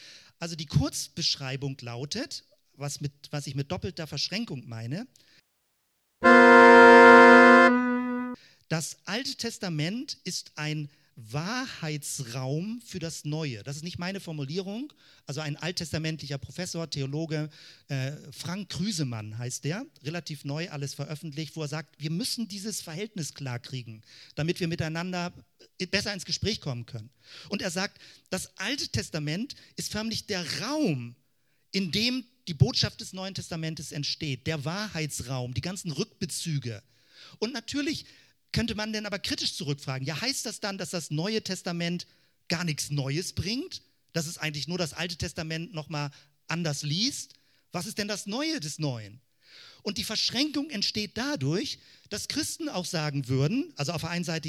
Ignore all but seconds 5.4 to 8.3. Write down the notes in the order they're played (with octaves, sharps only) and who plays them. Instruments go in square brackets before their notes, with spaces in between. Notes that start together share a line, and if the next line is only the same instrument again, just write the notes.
[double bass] B3 [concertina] F4 C5 [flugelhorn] A#4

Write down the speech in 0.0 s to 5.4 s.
Also die Kurzbeschreibung lautet, was, mit, was ich mit doppelter Verschränkung meine,